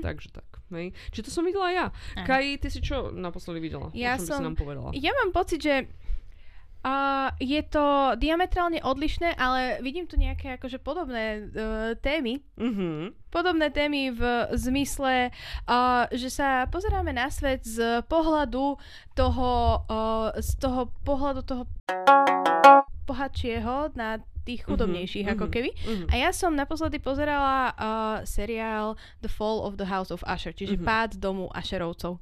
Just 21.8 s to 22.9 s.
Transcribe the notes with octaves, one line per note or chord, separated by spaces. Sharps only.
F#3
C#4
F#3
E3
C#4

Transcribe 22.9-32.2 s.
bohatšieho na tých chudobnejších, Mhm, ako mhm, keby. mhm. A ja som naposledy pozerala uh, seriál The Fall of the House of Usher, čiže Mhm. pád domu Usherovcov.